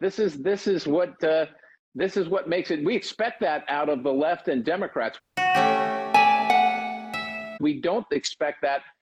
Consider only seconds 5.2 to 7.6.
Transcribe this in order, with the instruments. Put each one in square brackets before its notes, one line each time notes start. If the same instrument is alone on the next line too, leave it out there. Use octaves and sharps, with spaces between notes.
[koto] F#4
A3 C#4 G4
[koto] D5 E5 [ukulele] G#5
[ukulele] F#5
[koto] E5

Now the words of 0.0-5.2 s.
This is, this is what, uh, this is what makes it. We expect that out of the left and Democrats.